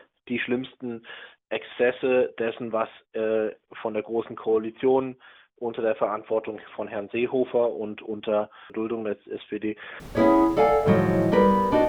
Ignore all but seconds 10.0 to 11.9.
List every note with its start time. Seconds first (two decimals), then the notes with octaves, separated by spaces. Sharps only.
10.15 B3 C#4 E4 G#4 B4 C#5
10.57 A4 D5 F5 F#5 G#5
10.86 A2 D#3 F3 F#3 G#3
11.32 G3 B3 A#4 B4
11.72 D4 D#4 F#4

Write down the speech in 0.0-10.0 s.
die schlimmsten Exzesse dessen, was äh, von der Großen Koalition unter der Verantwortung von Herrn Seehofer und unter Duldung des SPD